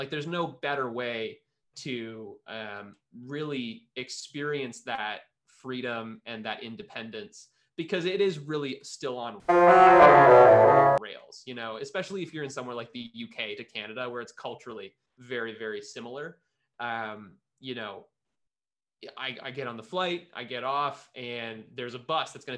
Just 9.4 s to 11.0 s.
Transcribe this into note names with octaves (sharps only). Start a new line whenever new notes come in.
F3
F#3
F3
D3
C#3
B2
A2
C#3